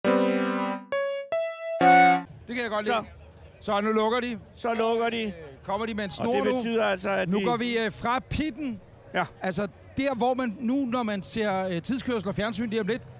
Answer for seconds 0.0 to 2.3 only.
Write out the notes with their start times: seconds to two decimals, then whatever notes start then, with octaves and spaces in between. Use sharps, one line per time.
0.04 G3 B3 C4
0.92 C#5
1.32 E5
1.81 F3 C#4 F#5